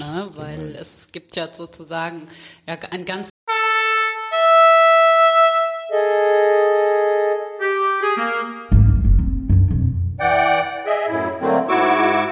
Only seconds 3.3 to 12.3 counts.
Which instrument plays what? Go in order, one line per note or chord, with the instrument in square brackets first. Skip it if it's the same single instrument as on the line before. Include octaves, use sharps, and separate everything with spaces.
[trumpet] A4
[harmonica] E5
[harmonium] G#4 A4 D#5
[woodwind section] G4
G#4
A#3
[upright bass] G#1 C4
D1 D#2
F#1
C4
F#2 D4
F2 B2
[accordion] E3 D5 F#5 G5
G#4 D#5 E5
F#2 A2 E4
D3 F#3 A3 A#3 C4
G#2 E4 F#4 C#6 D6 E6